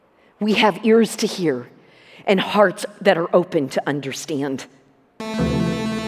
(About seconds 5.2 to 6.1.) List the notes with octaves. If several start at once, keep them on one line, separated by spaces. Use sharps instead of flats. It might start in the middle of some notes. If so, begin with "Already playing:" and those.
Already playing: A3
D2 C3 F3 B3 E4